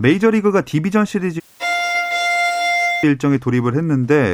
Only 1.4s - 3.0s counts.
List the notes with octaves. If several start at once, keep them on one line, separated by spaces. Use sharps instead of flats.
F5
F5